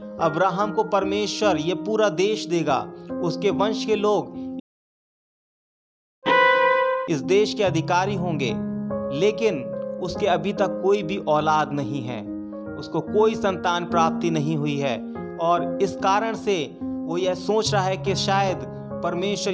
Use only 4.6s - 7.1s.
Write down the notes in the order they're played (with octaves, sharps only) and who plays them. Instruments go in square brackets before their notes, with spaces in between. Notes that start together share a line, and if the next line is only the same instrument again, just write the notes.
[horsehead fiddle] B4 [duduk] C5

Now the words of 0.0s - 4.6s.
अब्राहम को परमेश्वर, ये पूरा देश देगा। उसके वंश के लोग